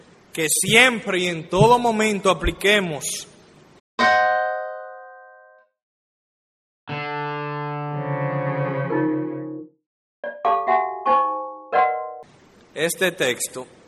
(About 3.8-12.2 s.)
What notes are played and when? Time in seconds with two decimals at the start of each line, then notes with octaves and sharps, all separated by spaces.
3.99 C5 D#5 F#5
6.89 D3
7.92 C#3 F3
8.90 D#4 F4 A#4
10.24 D5
10.45 G4 A4 D5 F5 A5 D6
10.67 F#4 G4 E5 F#5 G#5
11.06 D#4 C5 G#5 A5 C#6
11.72 A#4 B4 D5 D#5 F#5 C6